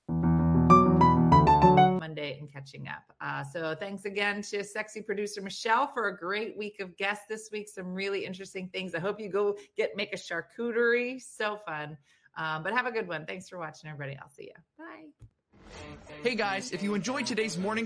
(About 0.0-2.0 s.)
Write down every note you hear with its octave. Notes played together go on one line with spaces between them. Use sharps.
E2
E2
E2
B2
F#3 D6
E2
B2 B5
E2
D2 B5
D3 A5
F#3 A5
F#5